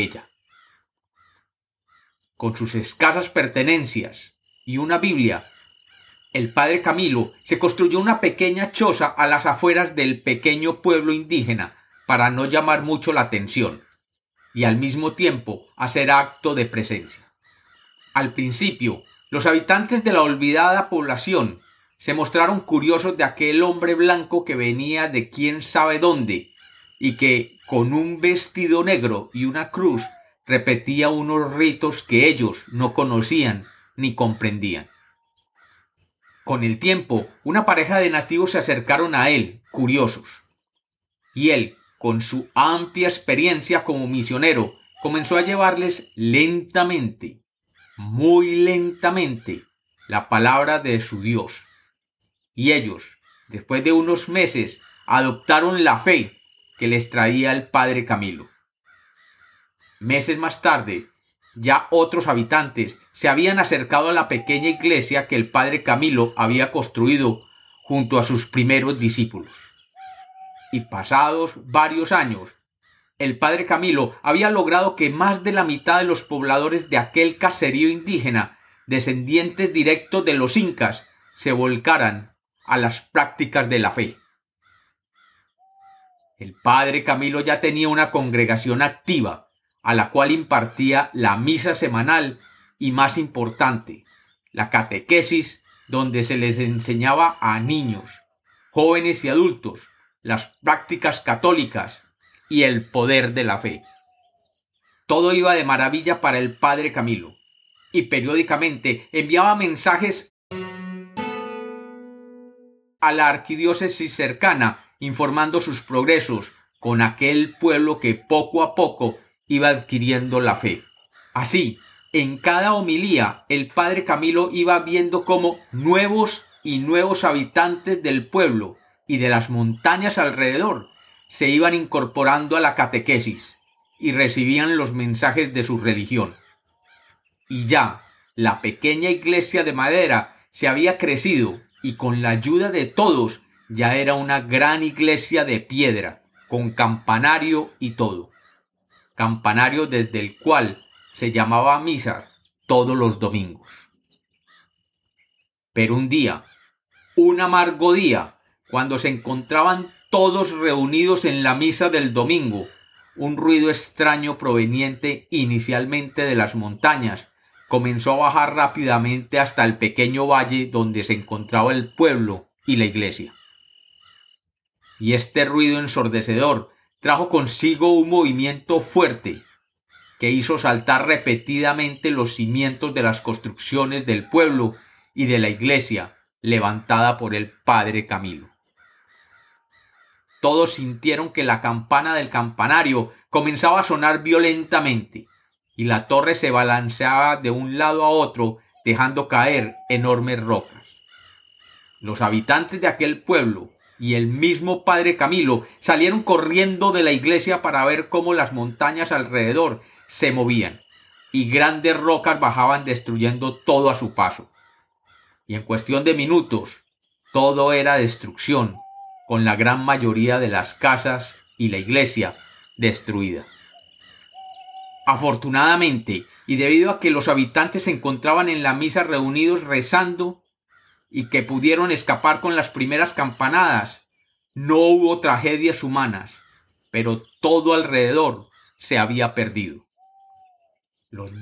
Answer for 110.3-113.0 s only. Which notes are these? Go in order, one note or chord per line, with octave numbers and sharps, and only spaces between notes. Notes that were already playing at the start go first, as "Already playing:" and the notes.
F#3
B3 A4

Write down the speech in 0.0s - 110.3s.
ella. Con sus escasas pertenencias y una Biblia, el padre Camilo se construyó una pequeña choza a las afueras del pequeño pueblo indígena para no llamar mucho la atención y al mismo tiempo hacer acto de presencia. Al principio, los habitantes de la olvidada población se mostraron curiosos de aquel hombre blanco que venía de quién sabe dónde y que con un vestido negro y una cruz repetía unos ritos que ellos no conocían ni comprendían. Con el tiempo, una pareja de nativos se acercaron a él, curiosos. Y él, con su amplia experiencia como misionero, comenzó a llevarles lentamente, muy lentamente, la palabra de su Dios y ellos, después de unos meses, adoptaron la fe que les traía el padre Camilo. Meses más tarde, ya otros habitantes se habían acercado a la pequeña iglesia que el padre Camilo había construido junto a sus primeros discípulos. Y pasados varios años, el padre Camilo había logrado que más de la mitad de los pobladores de aquel caserío indígena, descendientes directos de los incas, se volcaran a las prácticas de la fe. El padre Camilo ya tenía una congregación activa, a la cual impartía la misa semanal y más importante, la catequesis, donde se les enseñaba a niños, jóvenes y adultos las prácticas católicas y el poder de la fe. Todo iba de maravilla para el padre Camilo, y periódicamente enviaba mensajes